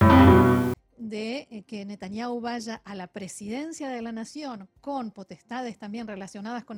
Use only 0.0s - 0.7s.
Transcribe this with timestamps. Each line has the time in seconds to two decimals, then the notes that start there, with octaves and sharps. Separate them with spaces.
0.01 A2
0.10 F2
0.18 G2
0.27 B2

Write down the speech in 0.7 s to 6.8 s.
de que Netanyahu vaya a la presidencia de la nación con potestades también relacionadas con